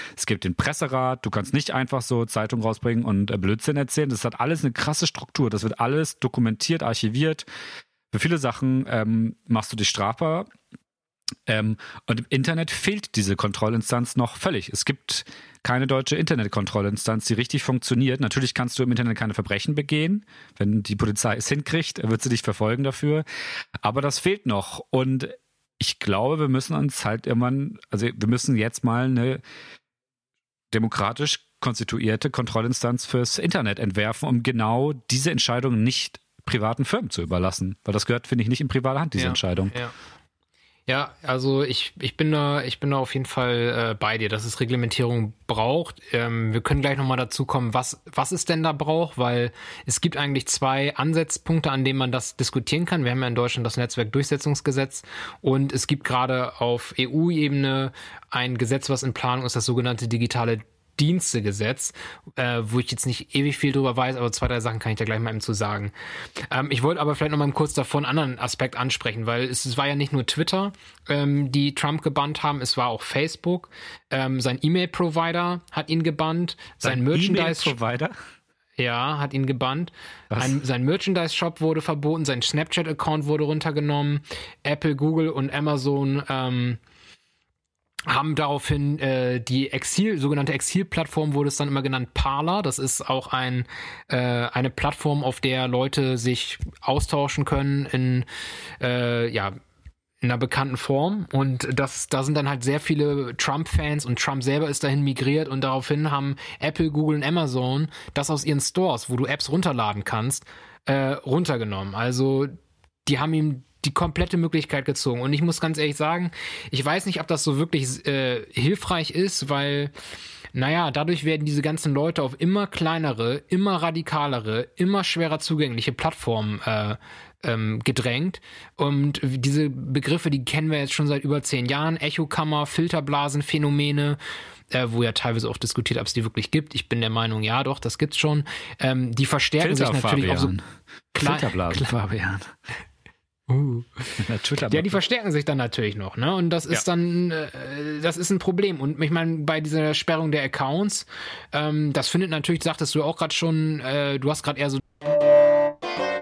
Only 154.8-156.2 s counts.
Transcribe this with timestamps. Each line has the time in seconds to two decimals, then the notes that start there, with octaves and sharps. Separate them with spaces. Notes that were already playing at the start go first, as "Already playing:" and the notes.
155.01 D#2 D3
155.21 A2 D3
155.82 A3 B3 F4
155.97 F#2 F#4 C5